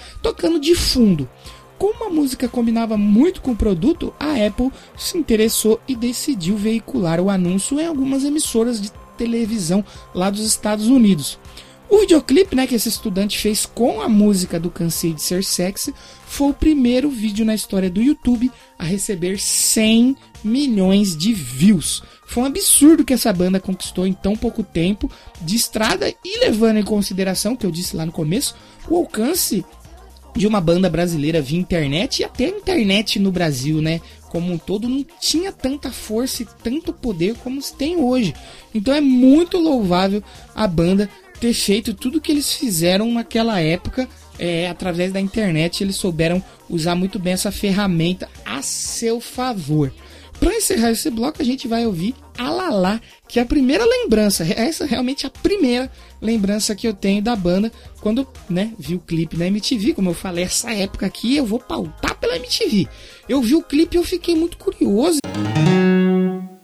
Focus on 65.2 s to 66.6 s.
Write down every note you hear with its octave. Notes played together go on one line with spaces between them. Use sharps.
F#2
G#2
A2
D#3
F#3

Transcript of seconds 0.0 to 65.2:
tocando de fundo. Como a música combinava muito com o produto, a Apple se interessou e decidiu veicular o anúncio em algumas emissoras de televisão lá dos Estados Unidos. O videoclipe né, que esse estudante fez com a música do Cansei de Ser Sexy foi o primeiro vídeo na história do YouTube a receber 100 milhões de views. Foi um absurdo que essa banda conquistou em tão pouco tempo de estrada e levando em consideração, que eu disse lá no começo, o alcance de uma banda brasileira via internet e até a internet no Brasil, né? Como um todo não tinha tanta força e tanto poder como se tem hoje. Então é muito louvável a banda ter feito tudo que eles fizeram naquela época é, através da internet. Eles souberam usar muito bem essa ferramenta a seu favor. Para encerrar esse bloco, a gente vai ouvir Alalá, que é a primeira lembrança, essa é realmente a primeira lembrança que eu tenho da banda quando, né, vi o clipe na MTV, como eu falei, essa época aqui eu vou pautar pela MTV. Eu vi o clipe e eu fiquei muito curioso,